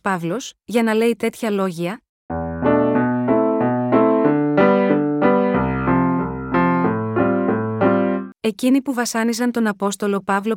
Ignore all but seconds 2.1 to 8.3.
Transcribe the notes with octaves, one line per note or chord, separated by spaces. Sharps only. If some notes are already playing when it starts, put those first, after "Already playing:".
E2
B2 A3 D4
B2
A3 C4 E4
B2
A3 C4 E4
D3
G3 B3
D3
G3 B3
C2
C3 F3
C2
C3 F3
A2
G3 C4 F4
A2
G3 C4 F4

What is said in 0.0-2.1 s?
Παύλος, για να λέει τέτοια λόγια,